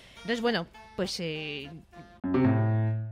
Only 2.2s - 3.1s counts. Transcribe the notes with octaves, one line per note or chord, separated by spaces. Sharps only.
F#2
C3
A2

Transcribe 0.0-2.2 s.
Entonces, bueno, pues eh,